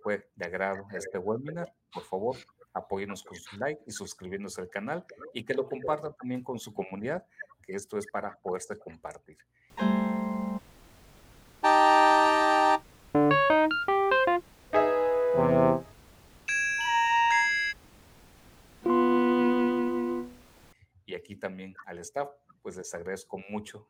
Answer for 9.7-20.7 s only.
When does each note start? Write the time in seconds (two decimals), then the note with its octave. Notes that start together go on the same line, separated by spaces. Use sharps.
9.77 G3 A3 C5 G#5 A#5
11.64 D#4 G4 G5 A5 A#5
13.15 D3
13.31 C#5
13.50 D#4
13.71 F6
13.88 G4
14.11 C5
14.27 F4
14.73 D#4 G#4 B4 E5
15.35 E2 C3
16.48 G#6 D7 E7
16.81 A#5 F#7
17.31 G#6 C7
18.86 B3 F4 C6